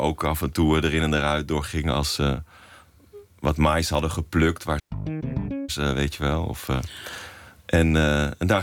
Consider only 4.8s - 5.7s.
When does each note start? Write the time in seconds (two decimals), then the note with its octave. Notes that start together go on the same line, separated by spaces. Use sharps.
4.92 G1
5.06 D#3
5.22 D#1 D#2 C3
5.36 D1 A#1 D3 G3
5.51 C#4